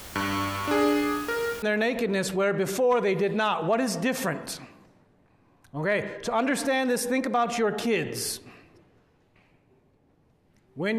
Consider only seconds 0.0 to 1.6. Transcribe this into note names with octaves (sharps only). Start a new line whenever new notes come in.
G2
D4 G#4
A#4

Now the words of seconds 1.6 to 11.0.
their nakedness where before they did not. What is different? Okay, to understand this, think about your kids. When